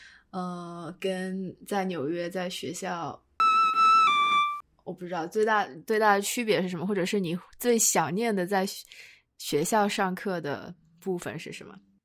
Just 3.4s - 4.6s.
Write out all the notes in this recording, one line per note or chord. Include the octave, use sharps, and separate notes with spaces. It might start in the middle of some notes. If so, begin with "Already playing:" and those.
Already playing: E6
E6
D6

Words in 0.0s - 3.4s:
呃，跟在纽约在学校，